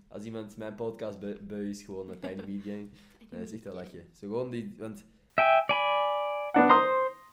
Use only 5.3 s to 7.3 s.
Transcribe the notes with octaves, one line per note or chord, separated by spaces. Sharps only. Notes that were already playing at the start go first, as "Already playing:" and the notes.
E5 G5 G#5
D5 G#5 B5
B3 D4 F#5
C5 A#5 C6 D#6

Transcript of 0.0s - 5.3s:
als iemand mijn podcast beu beu is, gewoon naar Tiny Meat Gang. Dat is echt een lachje. Zo gewoon die, want